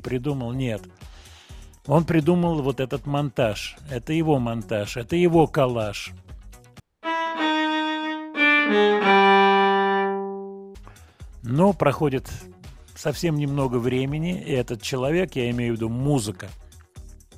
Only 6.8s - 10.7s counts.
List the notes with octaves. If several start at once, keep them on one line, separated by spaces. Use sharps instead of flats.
E4
D#4
D4
G#3
G3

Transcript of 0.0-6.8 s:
придумал. Нет. Он придумал вот этот монтаж. Это его монтаж, это его коллаж.